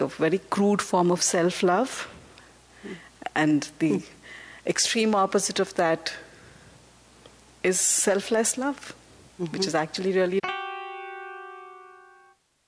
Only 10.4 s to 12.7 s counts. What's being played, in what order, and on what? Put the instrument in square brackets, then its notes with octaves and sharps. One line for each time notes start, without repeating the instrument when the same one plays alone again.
[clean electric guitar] F#4 G4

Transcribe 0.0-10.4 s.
a very crude form of self love. And the hmm. extreme opposite of that is selfless love, mm-hmm. which is actually really